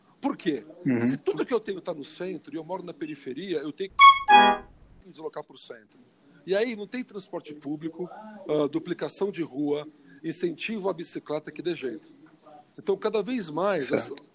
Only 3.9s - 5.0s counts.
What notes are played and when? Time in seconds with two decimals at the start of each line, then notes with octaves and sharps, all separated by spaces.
4.00 C#6
4.29 G#3 B3 E4 G4 G#5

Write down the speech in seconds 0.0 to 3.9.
Por quê? Uhum. Se tudo que eu tenho está no centro e eu moro na periferia, eu tenho